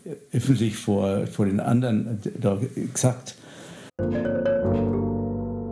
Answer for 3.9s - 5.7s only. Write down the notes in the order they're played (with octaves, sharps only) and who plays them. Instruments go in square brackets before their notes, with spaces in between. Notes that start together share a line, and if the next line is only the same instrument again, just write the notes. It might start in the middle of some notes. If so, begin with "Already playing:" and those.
[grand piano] G#1 G2 D3 F3 A#3 [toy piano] C5
[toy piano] D5
C#5
C5
C#5
[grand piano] G1 G2 D3 F#3 A#3
[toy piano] G4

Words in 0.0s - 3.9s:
öffentlich vor, vor den anderen da gesagt,